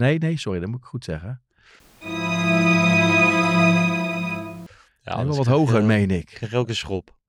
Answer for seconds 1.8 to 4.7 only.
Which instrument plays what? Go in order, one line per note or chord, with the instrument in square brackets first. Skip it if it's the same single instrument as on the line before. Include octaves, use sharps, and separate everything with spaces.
[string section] G#2 F3 E4 D#6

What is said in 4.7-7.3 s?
Ja, wel wat je- hoger, meen ik. krijg je ook een schop.